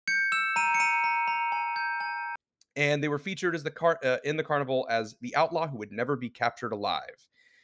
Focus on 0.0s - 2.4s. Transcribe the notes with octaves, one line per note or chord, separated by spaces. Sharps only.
G6 C#7
E6 E7
A#5 D#7
C#7
A#5 D#7
A#5
A#5
G#5
G6
G#5